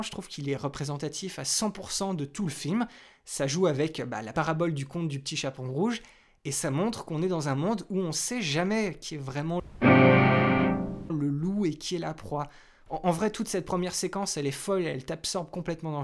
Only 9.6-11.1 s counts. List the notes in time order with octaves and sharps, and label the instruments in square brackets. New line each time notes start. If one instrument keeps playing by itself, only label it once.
[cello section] G#2 C3 F3 F#3 D4 G4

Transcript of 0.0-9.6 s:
je trouve qu'il est représentatif à 100% de tout le film. Ça joue avec bah, la parabole du conte du petit chaperon rouge, et ça montre qu'on est dans un monde où on sait jamais qui est vraiment